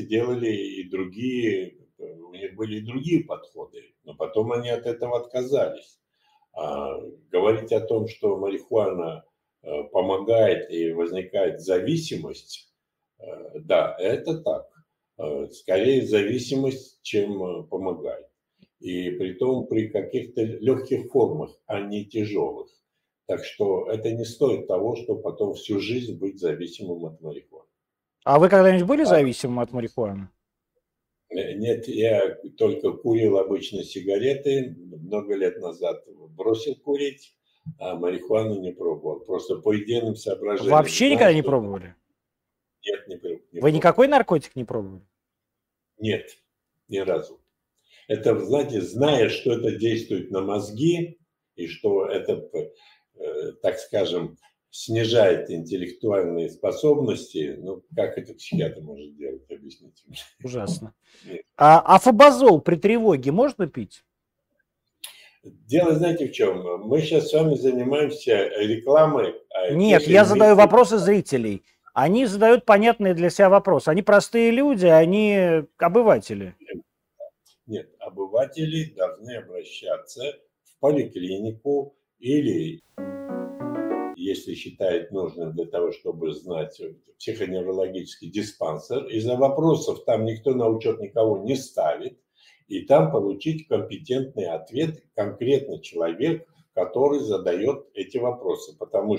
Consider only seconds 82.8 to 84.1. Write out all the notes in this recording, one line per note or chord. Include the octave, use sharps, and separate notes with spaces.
G2 C#4
F#3 B3
B2 D4
C#4 E4
A#3 D4 F#4